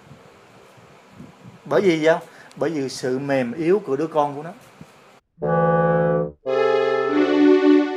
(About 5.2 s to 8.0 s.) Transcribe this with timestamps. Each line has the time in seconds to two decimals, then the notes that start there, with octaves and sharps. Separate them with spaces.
5.40 D2 E3
6.45 C3 G#4 A4
7.07 D4 F#4